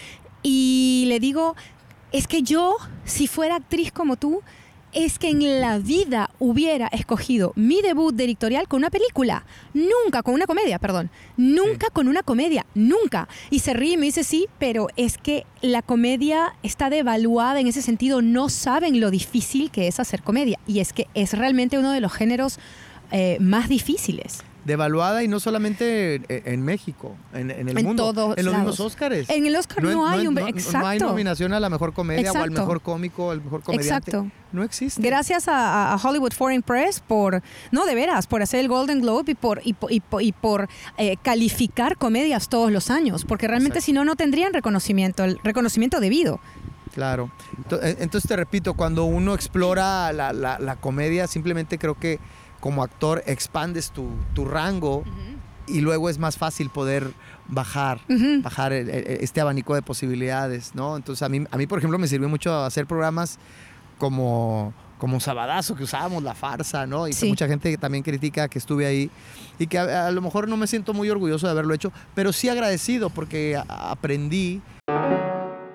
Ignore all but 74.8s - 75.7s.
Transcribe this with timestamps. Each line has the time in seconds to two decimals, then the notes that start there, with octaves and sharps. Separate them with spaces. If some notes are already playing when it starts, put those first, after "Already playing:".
74.88 D3
74.96 D#3
75.03 C#4
75.11 F#3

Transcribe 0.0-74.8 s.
y le digo, es que yo, si fuera actriz como tú, es que en la vida hubiera escogido mi debut directorial con una película, nunca con una comedia, perdón, nunca con una comedia, nunca. Y se ríe y me dice, sí, pero es que la comedia está devaluada en ese sentido, no saben lo difícil que es hacer comedia. Y es que es realmente uno de los géneros eh, más difíciles. Devaluada y no solamente en, en México, en, en el En mundo. todos en los lados. mismos Óscares. En el Oscar no, hay un... no- no hay exacto. nominación a la mejor comedia o al Exacto. mejor cómico o al mejor comediante. Exacto. No existe. Gracias a, a Hollywood Foreign Press por, no de veras, por hacer el Golden Globe y por, y, y y por eh, calificar comedias todos los años, porque realmente Exacto. si no, no tendrían reconocimiento, el reconocimiento debido. Claro. Eh, Entonces te repito, cuando uno explora la, la- la comedia, simplemente creo que como actor expandes tu, tu rango y luego es más fácil poder bajar, bajar el- el- este abanico de posibilidades, ¿no? Entonces a mí, a mí, por ejemplo, me sirvió mucho hacer programas como, como Sabadazo, que usábamos la farsa, ¿no? Y que mucha gente también critica que estuve ahí y que a, a lo mejor no me siento muy orgulloso de haberlo hecho, pero sí agradecido porque aprendí